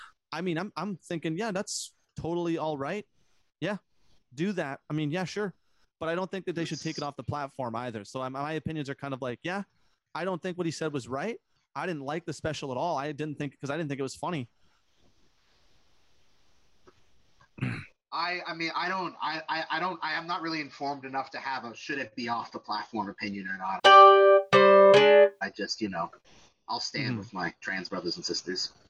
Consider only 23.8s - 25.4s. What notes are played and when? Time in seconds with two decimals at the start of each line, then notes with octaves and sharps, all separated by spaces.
23.84 G4 D5 G5
24.53 G3 C5
24.94 G#3 D4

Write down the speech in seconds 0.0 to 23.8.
I mean, I'm I'm thinking, yeah, that's totally all right. Yeah, do that. I mean, yeah, sure, but I don't think that they should take it off the platform either. So I'm, my opinions are kind of like, yeah, I don't think what he said was right. I didn't like the special at all. I didn't think because I didn't think it was funny. I I mean I don't I, I I don't I am not really informed enough to have a should it be off the platform opinion or not.